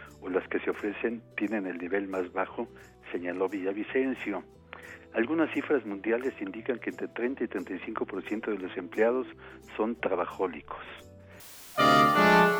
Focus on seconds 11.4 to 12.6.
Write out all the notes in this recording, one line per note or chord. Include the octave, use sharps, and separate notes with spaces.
D2 C3 D5 D#5 F5
F3 G#3 A3 D4